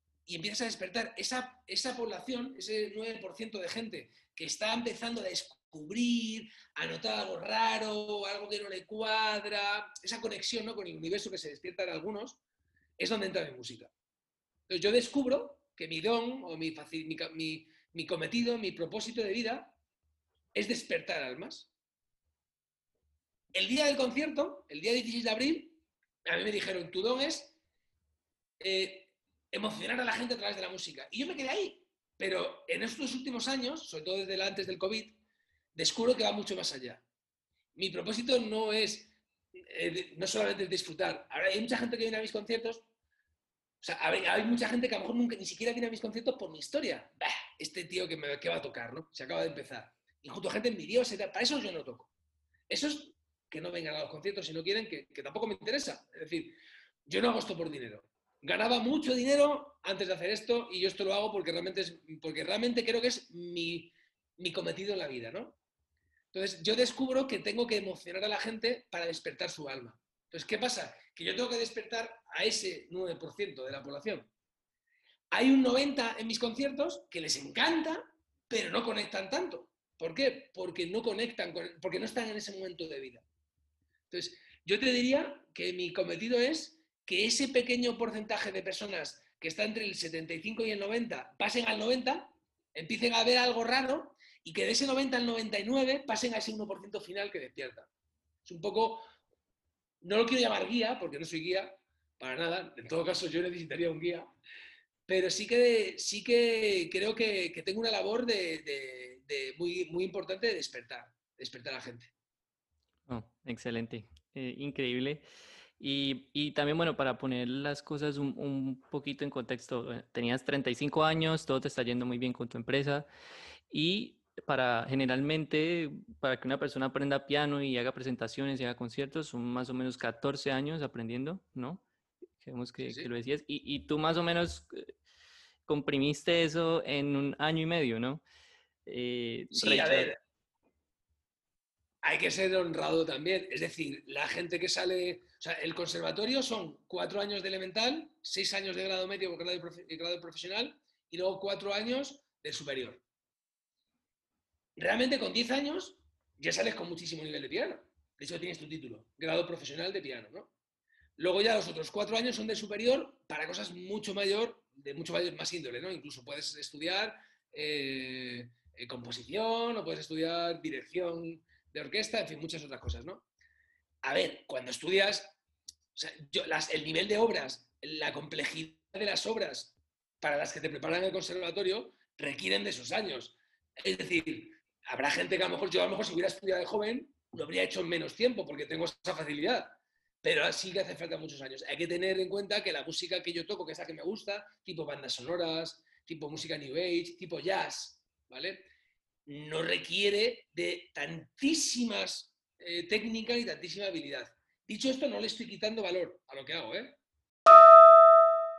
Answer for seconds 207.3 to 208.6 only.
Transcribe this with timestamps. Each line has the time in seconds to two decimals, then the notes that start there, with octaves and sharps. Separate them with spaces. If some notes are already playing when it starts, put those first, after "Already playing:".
207.46 E5 D#6 E6